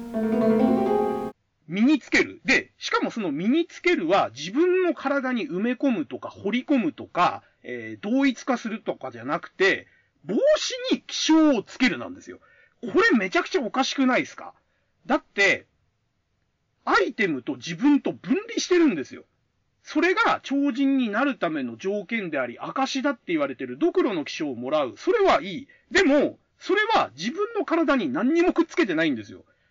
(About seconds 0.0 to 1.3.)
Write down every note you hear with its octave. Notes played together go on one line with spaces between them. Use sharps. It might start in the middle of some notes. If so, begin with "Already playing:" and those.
Already playing: A#3
A3
A#3
B3
A3
A#3
C4
F#4
G4
G#4